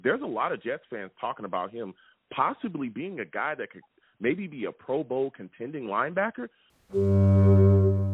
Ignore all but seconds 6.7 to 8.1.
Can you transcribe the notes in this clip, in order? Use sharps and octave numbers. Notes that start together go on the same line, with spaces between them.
G2 G4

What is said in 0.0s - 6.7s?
There's a lot of Jets fans talking about him possibly being a guy that could maybe be a Pro Bowl contending linebacker.